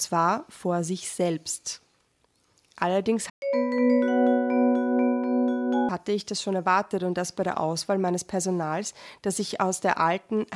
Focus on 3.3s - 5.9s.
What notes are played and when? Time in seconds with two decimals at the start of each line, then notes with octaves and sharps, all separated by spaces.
3.42 C#5
3.53 B3 B4
3.72 B4
3.78 B3
3.90 C#5
4.02 F#4
4.08 F#5
4.27 F#4
4.50 B3
4.75 F#4
4.99 B3
5.24 B3
5.48 F#4
5.73 F#4 G#5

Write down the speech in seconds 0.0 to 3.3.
zwar vor sich selbst. Allerdings